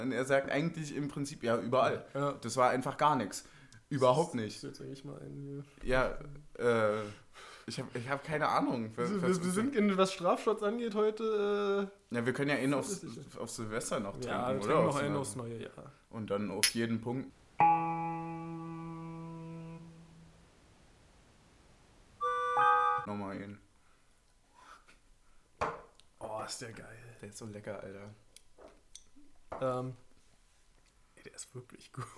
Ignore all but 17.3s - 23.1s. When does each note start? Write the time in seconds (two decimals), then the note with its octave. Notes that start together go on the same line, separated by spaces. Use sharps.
17.60 E3 G#5
22.22 B4 D6
22.57 G#5 D#6 G6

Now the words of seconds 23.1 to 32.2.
nochmal hin. Ist der geil. Der ist so lecker, Alter. Ähm, der ist wirklich gut.